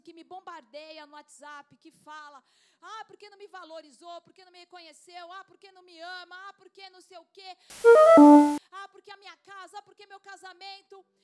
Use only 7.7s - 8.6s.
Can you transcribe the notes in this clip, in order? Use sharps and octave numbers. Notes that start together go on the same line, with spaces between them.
A#4
D#5
E5
D4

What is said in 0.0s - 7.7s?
que me bombardeia no WhatsApp, que fala: ah, porque não me valorizou, porque não me reconheceu, ah, porque não me ama, ah, porque não sei o quê,